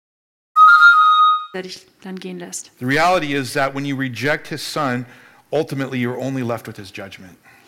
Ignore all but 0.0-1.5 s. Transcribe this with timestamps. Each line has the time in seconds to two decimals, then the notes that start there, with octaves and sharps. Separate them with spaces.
0.56 D#6
0.67 F6
0.78 D#6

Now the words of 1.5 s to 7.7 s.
er dich dann gehen lässt. The reality is that when you reject his son, ultimately you're only left with his judgment.